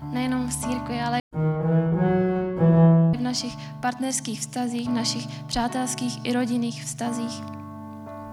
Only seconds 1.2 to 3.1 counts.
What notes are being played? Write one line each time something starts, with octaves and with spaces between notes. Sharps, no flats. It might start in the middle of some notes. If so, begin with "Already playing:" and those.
D#3
E3
F#3
E3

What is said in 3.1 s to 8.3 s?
i v našich partnerských vztazích, v našich přátelských i rodinných vztazích.